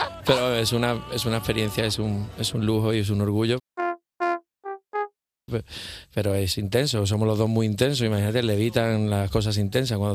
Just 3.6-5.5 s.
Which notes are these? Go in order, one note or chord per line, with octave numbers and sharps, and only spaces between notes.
F4
F4
G4
G#4